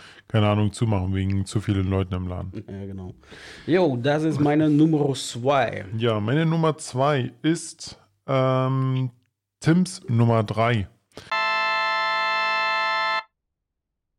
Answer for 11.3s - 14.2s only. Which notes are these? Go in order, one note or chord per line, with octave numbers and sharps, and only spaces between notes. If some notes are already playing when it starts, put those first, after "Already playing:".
E5 A5 C6